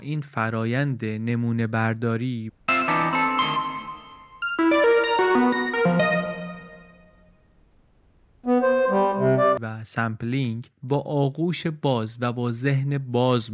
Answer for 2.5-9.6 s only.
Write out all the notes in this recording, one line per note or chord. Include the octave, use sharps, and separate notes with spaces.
C4 F4 E5
E3 B3 D4 D#4
C4 A4
D2 D#3 C6
F6
E4
D5
A#4
A#5
F#4
B3
A#6
A#4
F3
D#5
B3
C5
G3
C3
D5